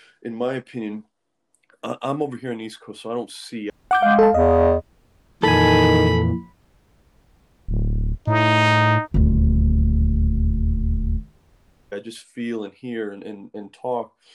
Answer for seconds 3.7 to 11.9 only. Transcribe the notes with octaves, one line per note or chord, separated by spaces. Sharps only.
F#5 D6 G6
G#3 F5
A4 A5
E2 D#5
F2 A#2 D#3 E3 A4 G#5 B5
D1
A2 D#4
D#1 D2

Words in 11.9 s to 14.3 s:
I just feel and hear and, and, and talk